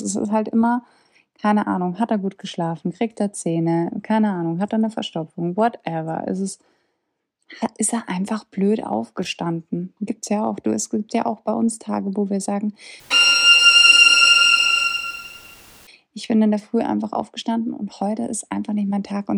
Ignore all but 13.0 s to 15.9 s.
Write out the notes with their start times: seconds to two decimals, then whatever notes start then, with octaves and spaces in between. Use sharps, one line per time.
13.11 F6 E7